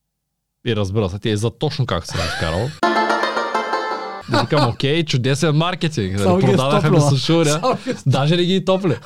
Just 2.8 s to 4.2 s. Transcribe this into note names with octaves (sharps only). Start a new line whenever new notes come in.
A3 D4 F4 A4
A4 C5
A#4 D5
C5 D#5
A#4 D5
A4 C5
A4 C5
G3 D4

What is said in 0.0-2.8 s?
И разбира се, ти е за точно как се разкарал.